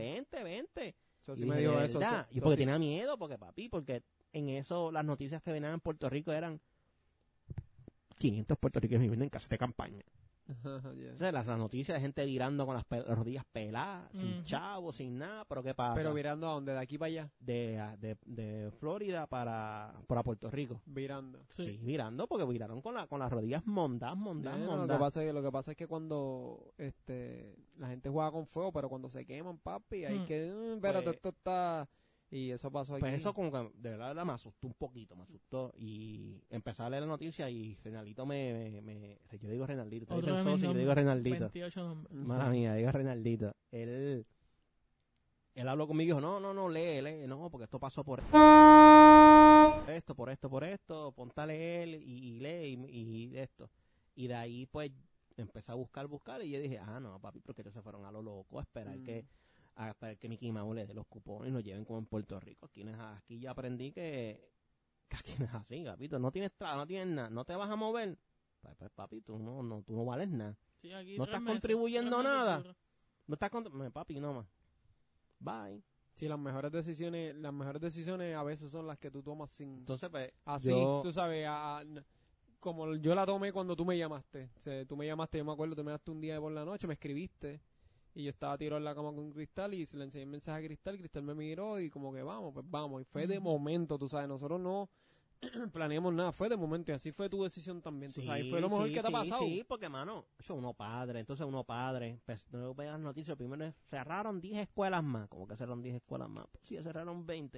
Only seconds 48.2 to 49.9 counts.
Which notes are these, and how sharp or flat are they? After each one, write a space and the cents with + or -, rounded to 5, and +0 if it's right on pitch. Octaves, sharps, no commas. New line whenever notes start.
D#4 -35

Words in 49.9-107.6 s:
esto, por esto, por esto, ponte a leer y, y lee y, y esto. Y de ahí, pues, empecé a buscar, buscar y yo dije, ah, no, papi, porque ellos se fueron a lo loco, a esperar Mm. que a esperar que Mickey Mouse le dé los cupones y nos lleven como en Puerto Rico. Aquí, no es- aquí ya aprendí que, que aquí no es así, papito. No tienes trabajo, no tienes nada, no te vas a mover. Pues, pues, papi, tú no, no, tú no vales nada. Sí, aquí ¿No estás meses, contribuyendo nada? No estás con... me, Papi, no más. Bye. Sí, las mejores decisiones, las mejores decisiones a veces son las que tú tomas sin... Entonces, pues, Así, yo- tú sabes, a- a- como yo la tomé cuando tú me llamaste. O sea, tú me llamaste, yo me acuerdo, tú me llamaste un día por la noche, me escribiste. Y yo estaba tirado en la cama con Cristal y se le enseñé el mensaje a Cristal. Cristal me miró y como que vamos, pues vamos. Y fue de momento, tú sabes, nosotros no planeamos nada, fue de momento. Y así fue tu decisión también, tú sabes. Y fue lo mejor sí, que te ha sí, pasado. Sí, porque, mano, eso uno padre, entonces uno padre, pues, no veo las noticias, primero es, cerraron 10 escuelas más, como que cerraron 10 escuelas más, pues sí, cerraron 20,